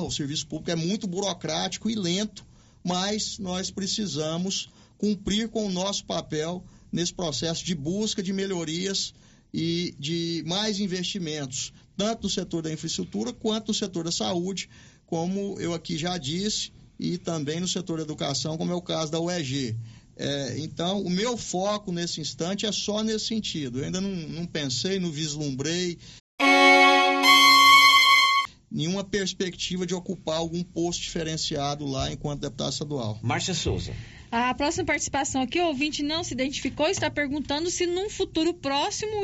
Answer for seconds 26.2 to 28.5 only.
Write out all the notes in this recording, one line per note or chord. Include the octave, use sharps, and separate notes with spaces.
C#4 F#4
C6 C#6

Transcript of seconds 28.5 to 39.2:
nenhuma perspectiva de ocupar algum posto diferenciado lá enquanto deputado estadual. Márcia Souza. A próxima participação aqui, o ouvinte não se identificou, está perguntando se num futuro próximo